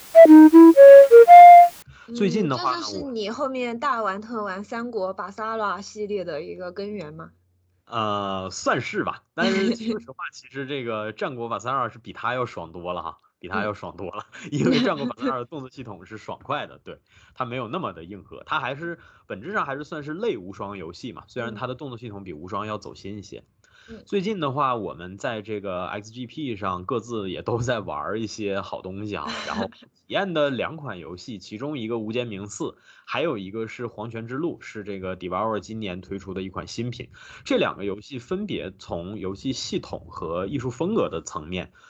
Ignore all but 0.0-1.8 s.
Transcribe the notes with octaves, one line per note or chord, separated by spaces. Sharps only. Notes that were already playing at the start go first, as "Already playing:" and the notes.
E5
D#4
E4
C#5
A#4
F5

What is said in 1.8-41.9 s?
最近的话呢，这就是你后面大玩特玩三国巴萨拉系列的一个根源吗？呃，算是吧。但是说实话，其实这个战国巴萨二是比它要爽多了哈，比它要爽多了。因为战国巴萨二的 动作系统是爽快的，对它没有那么的硬核，它还是本质上还是算是类无双游戏嘛。虽然它的动作系统比无双要走心一些。最近的话，我们在这个 XGP 上各自也都在玩一些好东西啊。然后体验的两款游戏，其中一个《无间冥寺》，还有一个是《黄泉之路》，是这个 Devour 今年推出的一款新品。这两个游戏分别从游戏系统和艺术风格的层面，